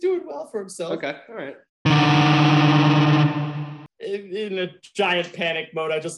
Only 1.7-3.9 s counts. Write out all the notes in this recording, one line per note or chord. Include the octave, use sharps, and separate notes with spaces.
D3 D#3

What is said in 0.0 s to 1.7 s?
doing well for himself. Okay, all right.